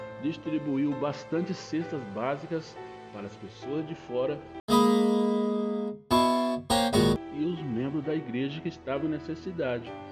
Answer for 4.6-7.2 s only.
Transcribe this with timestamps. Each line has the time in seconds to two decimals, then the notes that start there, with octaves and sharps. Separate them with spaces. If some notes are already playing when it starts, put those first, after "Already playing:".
4.69 G#3 A#3 D#5 B5
6.11 B2 E4 A5 C#6
6.70 A#3 C#4 G4 C5 F#5 A#5
6.93 A#1 D#2 G#2 F#4 A#5 C#6